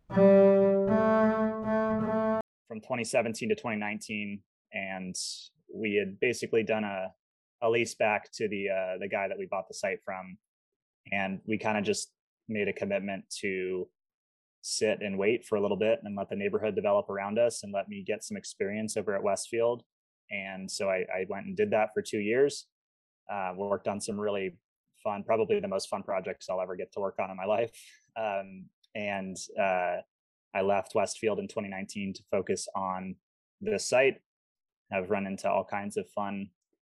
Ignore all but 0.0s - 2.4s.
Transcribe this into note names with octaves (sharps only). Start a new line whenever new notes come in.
G3
A3
A3
A3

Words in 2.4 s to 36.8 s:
from 2017 to 2019. And we had basically done a, a lease back to the uh, the guy that we bought the site from, and we kind of just made a commitment to sit and wait for a little bit and let the neighborhood develop around us and let me get some experience over at Westfield. And so I, I went and did that for two years. Uh, worked on some really fun, probably the most fun projects I'll ever get to work on in my life. Um, and uh, I left Westfield in 2019 to focus on the site I've run into all kinds of fun